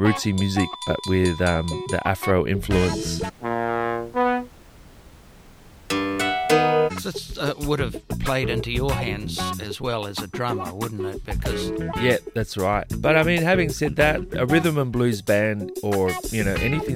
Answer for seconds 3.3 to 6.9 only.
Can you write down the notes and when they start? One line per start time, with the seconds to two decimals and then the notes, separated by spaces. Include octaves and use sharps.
3.42 A#2
4.15 B3
5.90 G2
6.19 E5 F#5
6.49 D#3 B3